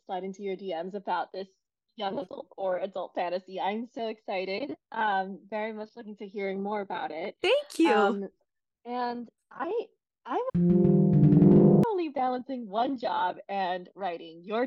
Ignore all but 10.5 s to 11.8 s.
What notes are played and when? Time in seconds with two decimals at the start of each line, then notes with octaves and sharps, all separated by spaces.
10.55 F3
10.70 G3
10.84 D#3
11.13 D3
11.23 D#3
11.32 F3
11.42 G3
11.51 B3
11.56 G#3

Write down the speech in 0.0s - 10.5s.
slide into your DMs about this young adult or adult fantasy. I'm so excited. Um, very much looking to hearing more about it. Thank you. Um, and I I'm